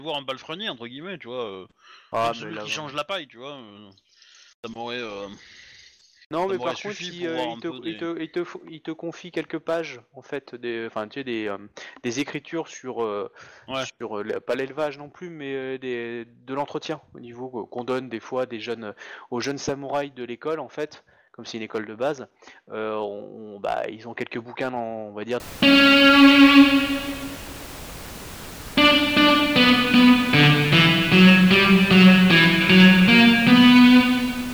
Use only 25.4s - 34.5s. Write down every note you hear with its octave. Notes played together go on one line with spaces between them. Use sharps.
C#4
D4
D4
B3
B3
D3
E3
F#3
G3
F#3
E3
F#3
A#3
B3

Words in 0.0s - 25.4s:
voir un palefrenier entre guillemets, tu vois. euh, Ah, mais celui là, qui ouais. change la paille, tu vois. euh, ça m'aurait. euh, Non, ça mais par contre, il, euh, te, peu il, des- te, il, te, fo- il te confie quelques pages, en fait, des, enfin, tu sais, des, euh, des écritures sur, euh, Ouais. sur euh, pas l'élevage non plus, mais des, de l'entretien au niveau qu'on donne des fois des jeunes, aux jeunes samouraïs de l'école, en fait, comme c'est une école de base. On, bah, ils ont quelques bouquins, on va dire,